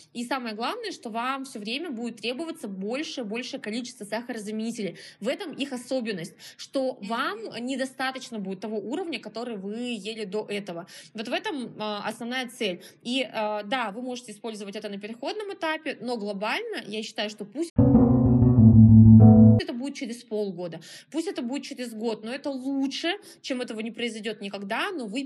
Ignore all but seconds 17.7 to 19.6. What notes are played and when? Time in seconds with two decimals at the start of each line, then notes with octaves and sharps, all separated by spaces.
17.79 B2 B3 C#4
17.94 B2 A#3 C4
18.10 B2
18.26 B2
18.42 B2
18.58 A2
18.73 A2
18.89 A2
19.05 A2
19.20 A2 A3 B3
19.36 A2